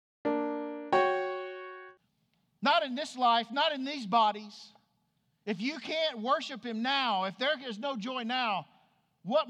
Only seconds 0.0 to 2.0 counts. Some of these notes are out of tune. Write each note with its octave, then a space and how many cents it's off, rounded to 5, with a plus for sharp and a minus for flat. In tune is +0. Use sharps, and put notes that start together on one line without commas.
A#3 +0 D4 +0
F#4 +0 C#5 +0 G5 +0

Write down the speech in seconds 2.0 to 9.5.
Not in this life, not in these bodies. If you can't worship Him now, if there is no joy now, what